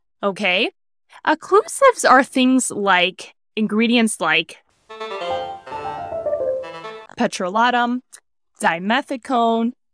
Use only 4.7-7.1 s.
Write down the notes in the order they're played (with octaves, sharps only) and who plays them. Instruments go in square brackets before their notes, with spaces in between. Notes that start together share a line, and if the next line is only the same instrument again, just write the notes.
[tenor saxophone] A3
A3
G3
F3
[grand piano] G5
[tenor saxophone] C3
[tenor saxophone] D3 [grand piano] A5
[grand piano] G5
F5
E5
D5
C5
[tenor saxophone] E3
E3
A3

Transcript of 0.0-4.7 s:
Okay. Occlusives are things like ingredients like